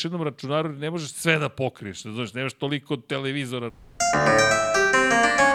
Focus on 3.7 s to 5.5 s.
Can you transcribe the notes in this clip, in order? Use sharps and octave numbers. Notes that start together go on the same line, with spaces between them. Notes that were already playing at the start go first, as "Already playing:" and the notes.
F5
D2
A2
G5
E5
G4
C4
A#3
D4
C#4